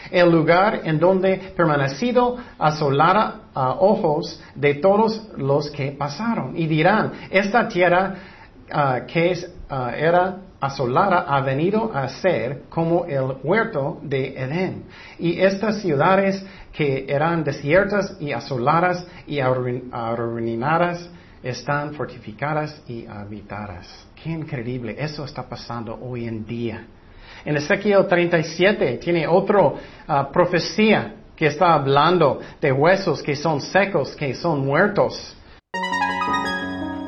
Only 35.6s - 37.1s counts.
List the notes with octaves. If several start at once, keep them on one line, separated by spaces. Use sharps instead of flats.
F#3 A#5
B5
F#2 A#5
G#5
F#3 B5
D#6
C#2
A#6
F#3 G#6
F#2
D#4